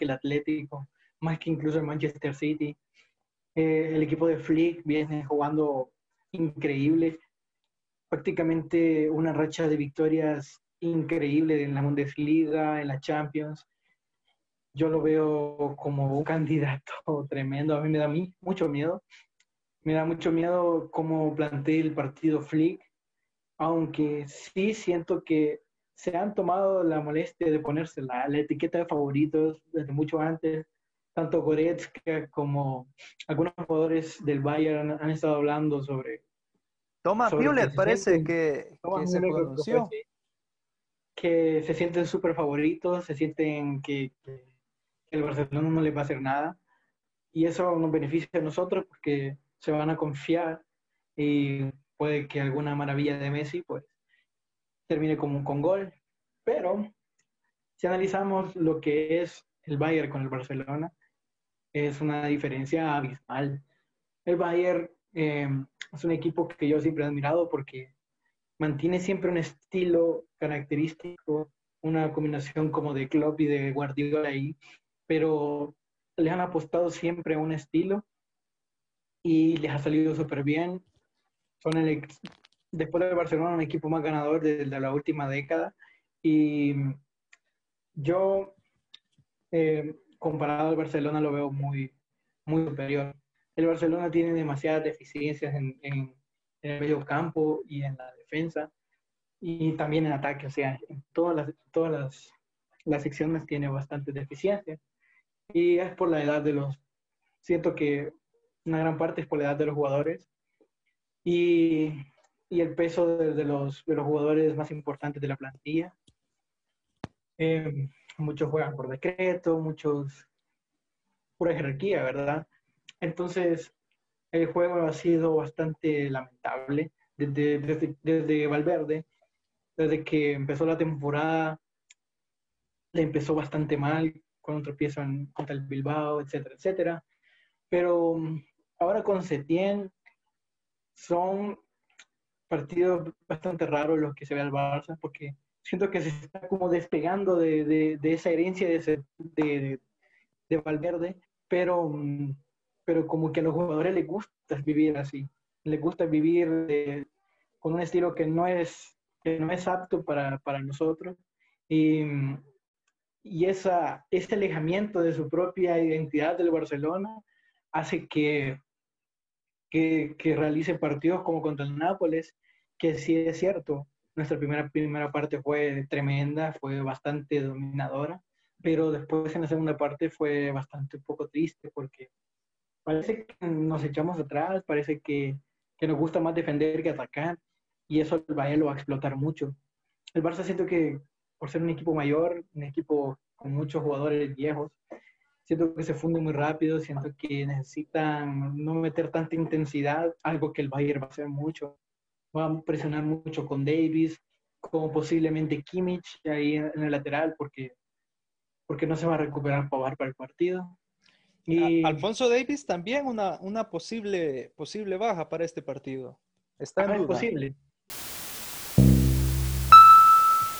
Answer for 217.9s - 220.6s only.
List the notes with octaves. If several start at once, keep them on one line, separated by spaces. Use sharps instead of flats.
C2
E6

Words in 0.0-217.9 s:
el Atlético, más que incluso el Manchester City. Eh, el equipo de Flick viene jugando increíble prácticamente una racha de victorias increíble en la Bundesliga, en la Champions. Yo lo veo como un candidato tremendo. A mí me da a mí mucho miedo. Me da mucho miedo cómo plantea el partido Flick, aunque sí siento que se han tomado la molestia de ponerse la, la etiqueta de favoritos desde mucho antes. Tanto Goretzka como algunos jugadores del Bayern han, estado hablando sobre que se parece que, Thomas que se pronunció. que- que se sienten súper favoritos, se sienten que, que el Barcelona no les va a hacer nada. Y eso nos beneficia a nosotros porque se van a confiar y puede que alguna maravilla de Messi pues termine como con gol. Pero si analizamos lo que es el Bayern con el Barcelona, es una diferencia abismal. El Bayern eh, es un equipo que yo siempre he admirado porque mantiene siempre un estilo característico, una combinación como de Klopp y de Guardiola ahí, pero le han apostado siempre a un estilo y les ha salido súper bien. Son el, después de Barcelona, un equipo más ganador de, de la última década y yo, eh, comparado al Barcelona, lo veo muy, muy superior. El Barcelona tiene demasiadas deficiencias en, en- en el medio campo y en la defensa y también en ataque, o sea, en todas las, todas las, las secciones tiene bastantes deficiencias y es por la edad de los, siento que una gran parte es por la edad de los jugadores y, y el peso de, los, de los jugadores más importantes de la plantilla. Eh, muchos juegan por decreto, muchos pura jerarquía, ¿verdad? Entonces, el juego ha sido bastante lamentable desde, desde, desde Valverde, desde que empezó la temporada, le empezó bastante mal, con un tropiezo en- contra el Bilbao, etcétera, etcétera. Pero mm, ahora con Setién son partidos bastante raros los que se ve al Barça, porque siento que se está como despegando de, de- de esa herencia de, de, de Valverde, pero, mm, pero como que a los jugadores les gusta vivir así, les gusta vivir con un estilo que no es, que no es apto para, para nosotros. Y, mm, y esa, ese alejamiento de su propia identidad del Barcelona hace que, que, que realice partidos como contra el Nápoles, que sí es cierto, nuestra primera, primera parte fue tremenda, fue bastante dominadora, pero después en la segunda parte fue bastante poco triste porque parece que nos echamos atrás, parece que, que nos gusta más defender que atacar, y eso el Bayern lo va a explotar mucho. El Barça siento que por ser un equipo mayor, un equipo con muchos jugadores viejos, siento que se funde muy rápido, siento que necesitan no meter tanta intensidad, algo que el Bayern va a hacer mucho. Va a presionar mucho con Davis, como posiblemente Kimmich ahí en el lateral, porque, porque no se va a recuperar Pavar para el partido. Y... Alfonso Davis también una, una posible, posible baja para este partido. Está en ah, duda. Es posible.